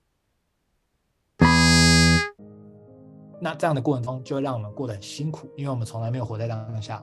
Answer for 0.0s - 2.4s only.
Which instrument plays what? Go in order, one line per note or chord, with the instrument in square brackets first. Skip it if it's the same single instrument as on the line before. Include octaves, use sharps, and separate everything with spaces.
[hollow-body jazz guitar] E2 B5 [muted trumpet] G#4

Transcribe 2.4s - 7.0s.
那这样的过程中就会让我们过得很辛苦，因为我们从来没有活在当下。